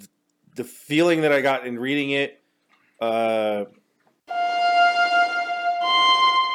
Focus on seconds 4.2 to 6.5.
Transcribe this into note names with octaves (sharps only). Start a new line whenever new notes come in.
F5
C6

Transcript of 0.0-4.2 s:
the feeling that I got in reading it, uh,